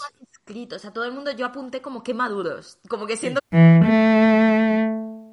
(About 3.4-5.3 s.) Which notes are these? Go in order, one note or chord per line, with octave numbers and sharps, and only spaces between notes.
E3
A3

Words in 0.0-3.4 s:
más inscrito, o sea, todo el mundo, yo apunté como que maduros, como que siento